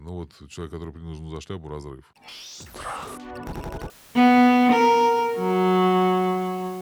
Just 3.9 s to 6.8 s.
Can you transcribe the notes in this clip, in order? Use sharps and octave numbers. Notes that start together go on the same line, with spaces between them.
B3
A#4
F#3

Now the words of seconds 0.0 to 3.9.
Но вот человек, который принял жену за шляпу, разрыв.